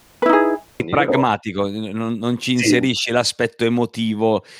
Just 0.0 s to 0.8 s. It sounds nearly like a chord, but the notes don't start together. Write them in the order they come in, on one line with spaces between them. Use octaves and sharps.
B4 E4 D#4 G#4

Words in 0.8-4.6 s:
Sei pragmatico, non, non, ci inserisci sì. l'aspetto emotivo